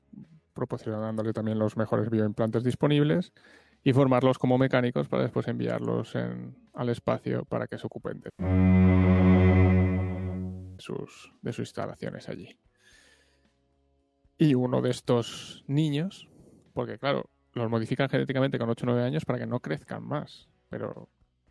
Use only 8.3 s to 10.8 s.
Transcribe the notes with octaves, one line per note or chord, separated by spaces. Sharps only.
F#2 F#3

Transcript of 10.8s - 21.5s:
sus, de sus instalaciones allí. Y uno de estos niños, porque claro, los modifican genéticamente con 8 o 9 años para que no crezcan más, pero